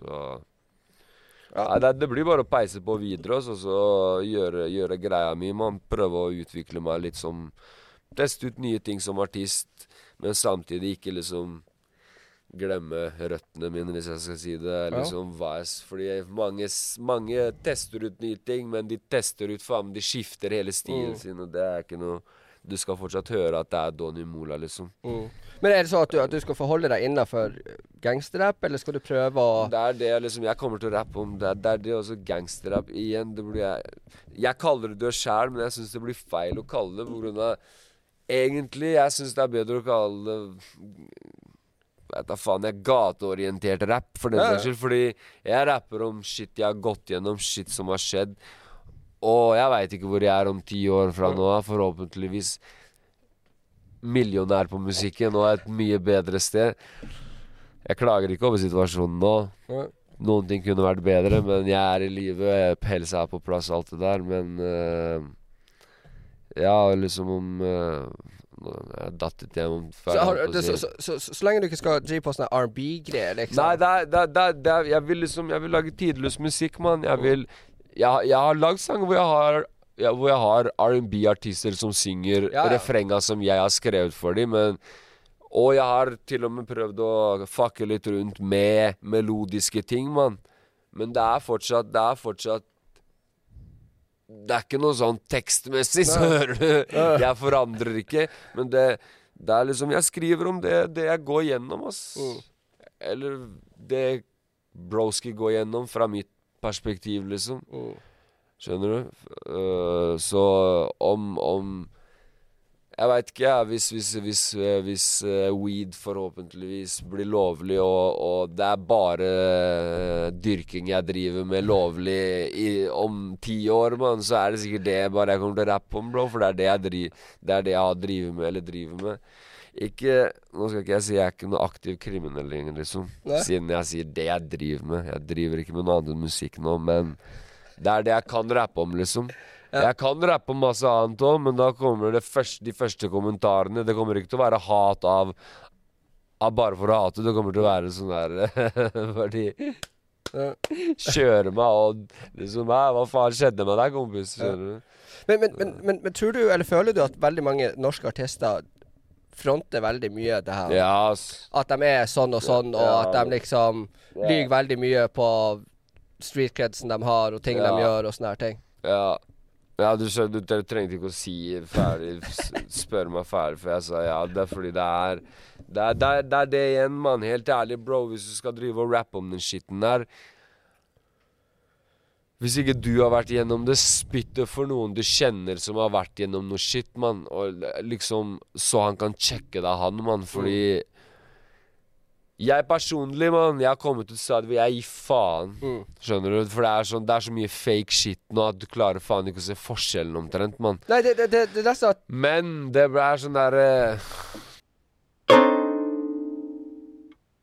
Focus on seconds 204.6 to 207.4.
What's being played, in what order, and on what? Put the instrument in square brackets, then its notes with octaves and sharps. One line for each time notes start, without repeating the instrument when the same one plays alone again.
[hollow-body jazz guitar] C4 D4 D#4 A4 C5 C#5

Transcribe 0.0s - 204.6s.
Så Ja. Nei, det, det blir bare å peise på videre, og så, så gjøre, gjøre greia mi. Man prøver å utvikle meg litt som Teste ut nye ting som artist, men samtidig ikke liksom glemme røttene mine, hvis jeg skal si det. Liksom ja. Fordi mange, mange tester ut nye ting, men de tester ut faen De skifter hele stilen Mm. sin, og det er ikke noe Du skal fortsatt høre at det er Donny Mola, liksom. Mm. Men er det sånn at du, at du skal forholde deg innafor gangsterrapp, eller skal du prøve å Det er det liksom jeg kommer til å rappe om. Det det, er det også gangsterrapp Igjen, det blir jeg Jeg kaller det det sjæl, men jeg syns det blir feil å kalle det på grunn av Egentlig, jeg syns det er bedre å kalle det Vet da faen, jeg gateorientert rapp, for den saks skyld. Fordi jeg rapper om shit jeg har gått gjennom, shit som har skjedd. Og jeg veit ikke hvor jeg er om ti år fra nå av. Forhåpentligvis millionær på musikken og et mye bedre sted. Jeg klager ikke over situasjonen nå. Noen ting kunne vært bedre, men jeg er i live. Pelsa er på plass, alt det der. Men eh, Ja, liksom om uh, Jeg datt litt gjennom Så, har, det, så, så, så, så, så lenge du ikke skal drive på sånne R&B-greier, liksom. Nei, det er, det, er, det, er, det er, jeg vil liksom Jeg vil lage tidløs musikk, mann. Jeg vil Jeg, jeg har lagd sanger hvor jeg har ja, Hvor jeg har R&B-artister som synger Ja, ja. refrenga som jeg har skrevet for dem, men Og jeg har til og med prøvd å fucke litt rundt med melodiske ting, mann. Men det er fortsatt Det er fortsatt Det er ikke noe sånn tekstmessig, så hører du. Jeg forandrer ikke. Men det, det er liksom Jeg skriver om det, det jeg går gjennom, ass. Mm. Eller det broski går gjennom fra mitt perspektiv, liksom. Mm. Skjønner du? Øh, så om om Jeg veit ikke, jeg. Hvis, hvis, hvis, øh, hvis øh, weed forhåpentligvis blir lovlig, og, og det er bare øh, dyrking jeg driver med lovlig i, om ti år, man, så er det sikkert det bare jeg kommer til å rappe om, bro. For det er det jeg, dri, det er det jeg har drevet med, eller driver med. Ikke Nå skal ikke jeg si jeg er ikke noe aktiv kriminell lenger, liksom. Siden jeg sier det jeg driver med. Jeg driver ikke med noe annet enn musikk nå, men det er det jeg kan rappe om, liksom. Ja. Jeg kan rappe om masse annet òg, men da kommer det første, de første kommentarene. Det kommer ikke til å være hat av, av bare for å hate. Det kommer til å være sånn der Fordi Ja. Kjøre meg og liksom «Hæ, Hva faen skjedde med deg, kompis? Ja. Men, men, men, men, tror du, eller føler du at veldig mange norske artister fronter veldig mye det her? Yes. At de er sånn og sånn, og at de liksom lyver veldig mye på street credsen de har, og ting Ja. de gjør, og sånne her ting. Ja. Ja, du, du, du, trengte ikke å si ferdig Spør Spørre meg ferdig, for jeg sa ja. Det er fordi det er Det er det, er, det, er det igjen, mann. Helt ærlig, bro. Hvis du skal drive og rappe om den skitten der Hvis ikke du har vært gjennom det, spytt det for noen du kjenner som har vært gjennom noe shit, mann. Og liksom Så han kan sjekke deg, han, mann. Fordi Jeg personlig, mann, jeg har kommet til et stadium hvor jeg gir faen. Mm. Skjønner du? For det er, sånn, det er så mye fake shit nå at du klarer faen ikke å se forskjellen omtrent, mann. Nei, det, det, det, det er sant. Men det er sånn der uh,